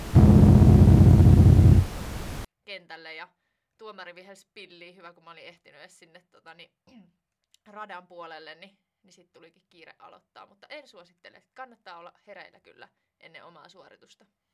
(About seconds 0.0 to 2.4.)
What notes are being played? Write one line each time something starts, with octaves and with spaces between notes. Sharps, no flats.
F#1 B1 E2 G#3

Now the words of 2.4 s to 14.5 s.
kentälle ja tuomari vihelsi pilliin, hyvä kun mä olin ehtinyt edes sinne tota, niin, radan puolelle, niin, niin sitten tulikin kiire aloittaa. Mutta en suosittele, kannattaa olla hereillä kyllä ennen omaa suoritusta.